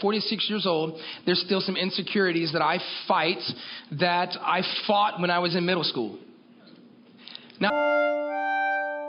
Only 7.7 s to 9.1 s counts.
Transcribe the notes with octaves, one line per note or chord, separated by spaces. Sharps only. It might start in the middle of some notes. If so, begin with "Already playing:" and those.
Already playing: D4 F5
G5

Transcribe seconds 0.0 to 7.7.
46 years old, there's still some insecurities that I fight that I fought when I was in middle school. Now,